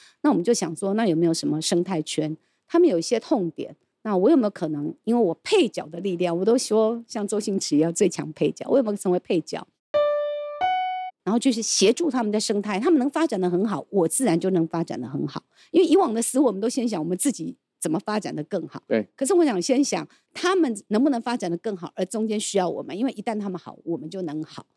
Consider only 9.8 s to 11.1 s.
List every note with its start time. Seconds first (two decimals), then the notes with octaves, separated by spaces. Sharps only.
9.94 D5
10.61 F#5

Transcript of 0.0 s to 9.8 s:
那我们就想说，那有没有什么生态圈？他们有一些痛点，那我有没有可能，因为我配角的力量，我都说像周星驰一样最强配角，我有没有成为配角？